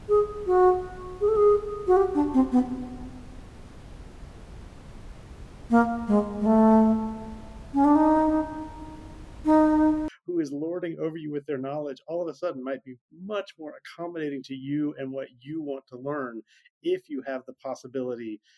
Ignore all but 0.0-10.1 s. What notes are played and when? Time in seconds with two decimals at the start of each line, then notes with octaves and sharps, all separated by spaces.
0.09 G#4
0.47 F#4
1.21 G#4
1.28 A4
1.36 G#4
1.87 F#4
1.97 G4
2.15 D4
2.34 C4
2.52 B3
5.70 A#3
6.08 G#3
6.40 G#3
6.46 A3
7.74 C#4
7.84 D4
7.95 D#4
9.45 D#4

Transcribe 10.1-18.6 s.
who is lording over you with their knowledge all of a sudden might be much more accommodating to you and what you want to learn if you have the possibility